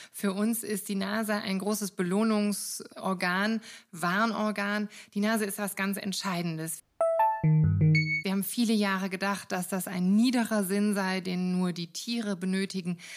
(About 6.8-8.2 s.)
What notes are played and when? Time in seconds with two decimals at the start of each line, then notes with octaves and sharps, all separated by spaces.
7.01 E5
7.19 A5
7.44 D#3
7.64 G2
7.81 D#3
7.95 C#7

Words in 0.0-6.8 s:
Für uns ist die Nase ein großes Belohnungsorgan, Warnorgan. Die Nase ist was ganz Entscheidendes.